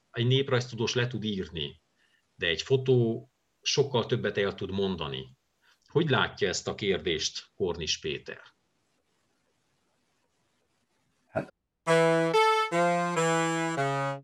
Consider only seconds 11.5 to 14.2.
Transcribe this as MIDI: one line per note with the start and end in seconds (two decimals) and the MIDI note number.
11.87 12.27 52
12.33 12.65 69
12.72 13.12 53
13.17 13.72 52
13.77 14.12 49